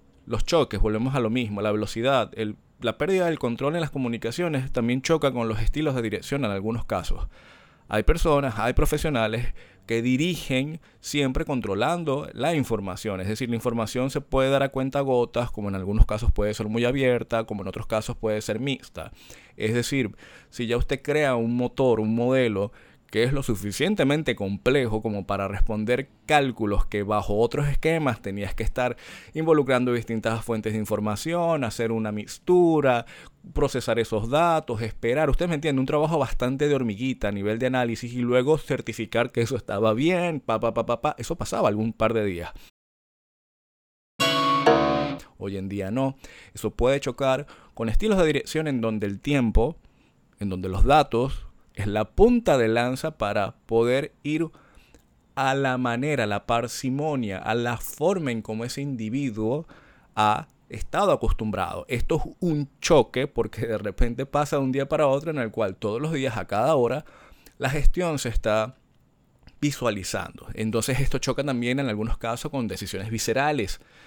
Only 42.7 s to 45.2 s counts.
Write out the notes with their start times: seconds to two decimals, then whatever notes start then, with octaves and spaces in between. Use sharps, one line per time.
44.20 D3 C#4 E4 B4 C#5 C#6
44.66 D2 E4 A#4 F#5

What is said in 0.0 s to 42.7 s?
Los choques, volvemos a lo mismo, la velocidad, la pérdida del control en las comunicaciones también choca con los estilos de dirección en algunos casos. Hay personas, hay profesionales que dirigen siempre controlando la información. Es decir, la información se puede dar a cuenta gotas, como en algunos casos puede ser muy abierta, como en otros casos puede ser mixta. Es decir, si ya usted crea un motor, un modelo que es lo suficientemente complejo como para responder cálculos que bajo otros esquemas tenías que estar involucrando distintas fuentes de información, hacer una mixtura, procesar esos datos, esperar, usted me entiende, un trabajo bastante de hormiguita a nivel de análisis y luego certificar que eso estaba bien, pa, pa, pa, pa, pa. eso pasaba algún par de días.